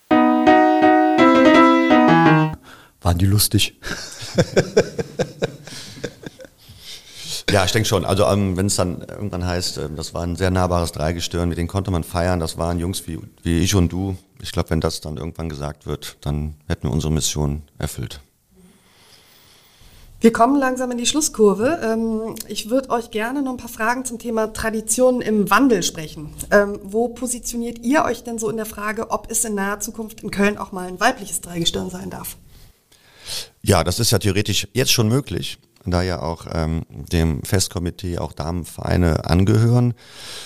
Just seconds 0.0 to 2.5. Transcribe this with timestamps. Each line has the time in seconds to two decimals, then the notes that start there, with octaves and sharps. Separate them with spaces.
0.11 B3 D#4
0.47 D#4 F#4
0.82 D#4 F#4
1.18 C4 E4
1.35 C4
1.45 D#4
1.54 C4 E4
1.90 B3 D#4
2.08 E3
2.26 D#3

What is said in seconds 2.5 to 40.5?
waren die lustig. Ja, ich denke schon. Also ähm, wenn es dann irgendwann heißt, äh, das war ein sehr nahbares Dreigestirn, mit denen konnte man feiern, das waren Jungs wie, wie ich und du. Ich glaube, wenn das dann irgendwann gesagt wird, dann hätten wir unsere Mission erfüllt. Wir kommen langsam in die Schlusskurve. Ähm, ich würde euch gerne noch ein paar Fragen zum Thema Traditionen im Wandel sprechen. Ähm, wo positioniert ihr euch denn so in der Frage, ob es in naher Zukunft in Köln auch mal ein weibliches Dreigestirn sein darf? Ja, das ist ja theoretisch jetzt schon möglich da ja auch ähm, dem Festkomitee auch Damenvereine angehören.